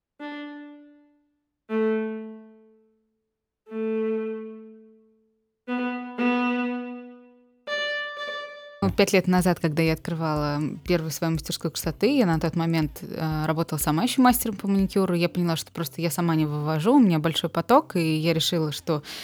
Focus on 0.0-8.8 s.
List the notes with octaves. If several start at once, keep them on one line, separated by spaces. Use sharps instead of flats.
D4
A3
A3
B3
B3
D5
D5